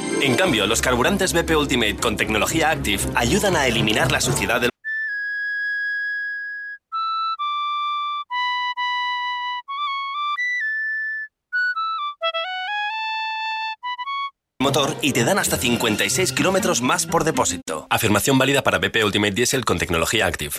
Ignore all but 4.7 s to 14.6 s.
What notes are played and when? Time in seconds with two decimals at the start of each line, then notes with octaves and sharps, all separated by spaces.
4.85 A6
5.09 G#6
6.92 E6
7.39 D6
8.30 B5
8.77 B5
9.68 C#6
9.78 D6
9.87 C#6
10.14 D6
10.37 B6
10.61 A6
11.53 F#6
11.75 E6
11.99 D6
12.21 E5
12.33 E5
12.44 F#5
12.68 G#5
12.90 A5
13.83 B5
13.98 B5
14.05 C#6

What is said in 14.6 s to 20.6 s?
motor y te dan hasta 56 kilómetros más por depósito. Afirmación válida para BP Ultimate Diesel con tecnología Active.